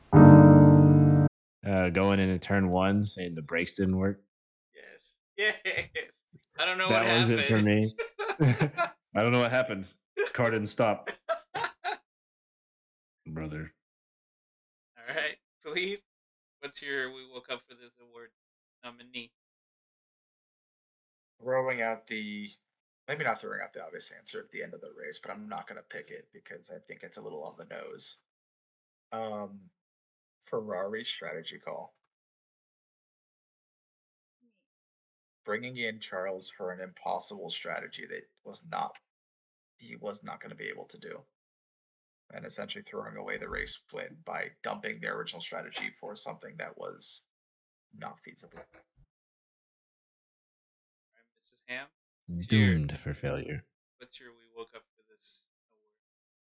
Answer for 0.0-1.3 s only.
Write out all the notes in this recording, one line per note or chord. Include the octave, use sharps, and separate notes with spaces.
G2 D3 G3 A#3 D#4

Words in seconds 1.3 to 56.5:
uh, going into turn one, saying the brakes didn't work. Yes. Yes. I don't know that what was happened. it for me. I don't know what happened. Car didn't stop, brother. All right. Philippe, what's your We Woke Up for This Award nominee? Rolling out the maybe not throwing out the obvious answer at the end of the race, but I'm not going to pick it because I think it's a little on the nose. Um, Ferrari strategy call, bringing in Charles for an impossible strategy that was not he was not going to be able to do, and essentially throwing away the race win by dumping the original strategy for something that was not feasible. Mrs. Ham, Doomed for failure. what's your We Woke Up for This Award